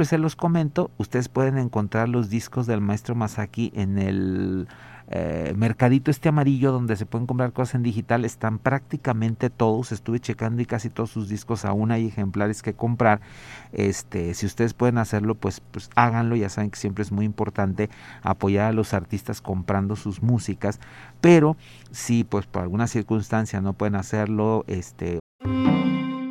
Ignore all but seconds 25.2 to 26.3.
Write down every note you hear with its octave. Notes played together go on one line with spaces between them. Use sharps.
G2 C4
D#3 F#3 B3 D4